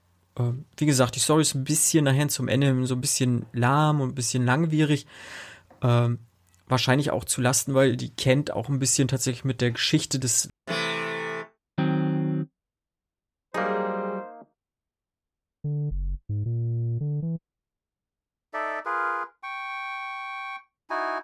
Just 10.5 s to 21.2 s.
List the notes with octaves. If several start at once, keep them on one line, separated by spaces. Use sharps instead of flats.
C3 E3 A3
D#3 F#3 C4
F#3 G3 A#3 D#4 G#4 C5
D3
F#1
G#2
A#2
D3
E3
D#4 A4 D5 E5
F4 G#4 A#4 B4
G5 C#6
D#4 E4 F#4 G#5